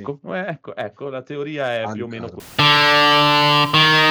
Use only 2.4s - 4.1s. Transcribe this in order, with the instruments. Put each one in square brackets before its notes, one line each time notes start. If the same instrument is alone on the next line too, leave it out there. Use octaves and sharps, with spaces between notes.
[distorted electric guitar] D3
D#3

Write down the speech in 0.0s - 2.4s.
Ecco, eh, ecco, ecco, la teoria è più o meno Ancora.